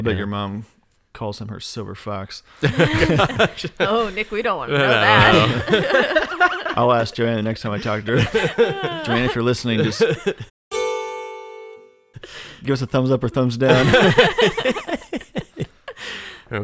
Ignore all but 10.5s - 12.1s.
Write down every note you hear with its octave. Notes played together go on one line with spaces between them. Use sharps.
G4 A4 B4